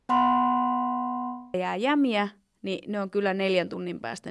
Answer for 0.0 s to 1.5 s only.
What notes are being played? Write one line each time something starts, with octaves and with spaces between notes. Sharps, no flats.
B3 F#5 B5 C6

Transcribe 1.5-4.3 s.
jää jämiä, niin ne on kyllä neljän tunnin päästä